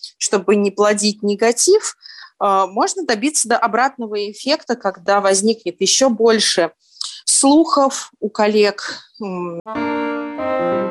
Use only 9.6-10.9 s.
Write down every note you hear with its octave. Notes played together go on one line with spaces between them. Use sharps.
A3
A#3 D4
C4 D#4
F3
G3